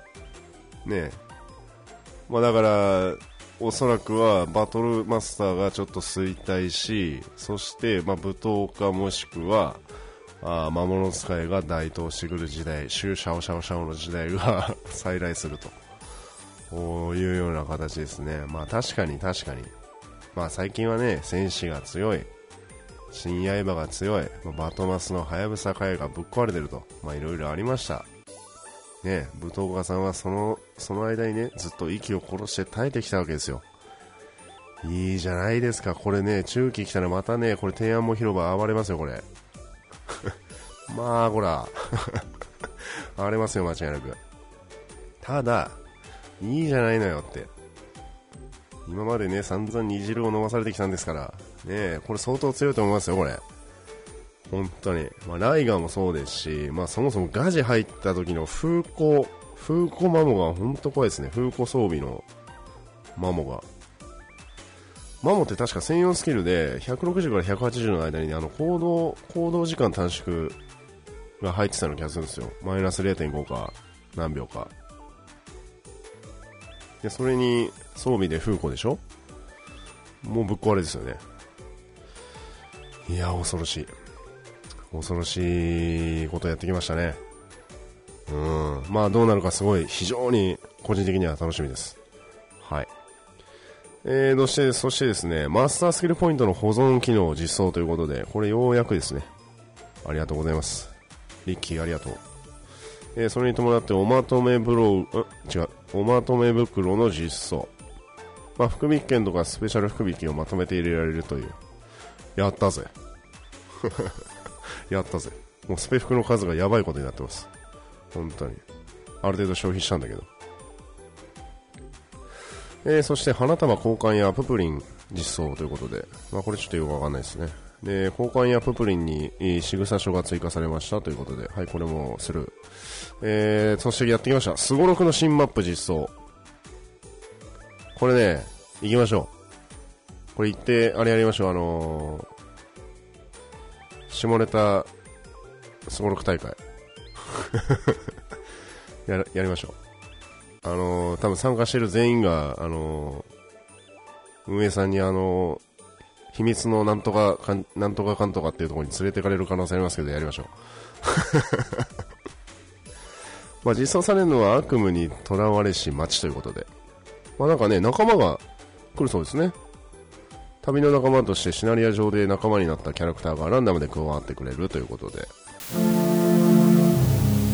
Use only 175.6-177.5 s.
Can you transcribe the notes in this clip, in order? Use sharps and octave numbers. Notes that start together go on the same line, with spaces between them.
D3 F3 A3
C#2 G#2 C3